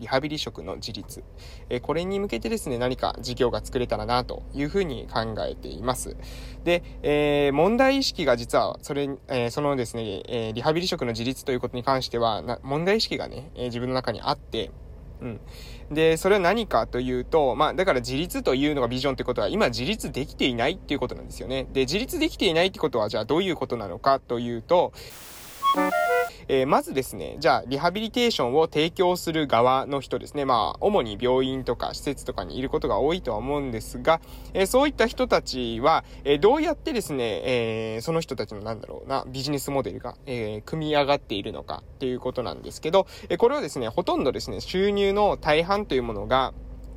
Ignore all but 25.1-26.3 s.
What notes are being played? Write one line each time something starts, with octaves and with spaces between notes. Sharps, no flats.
C#6
F#3 D4
D#5 F5
B4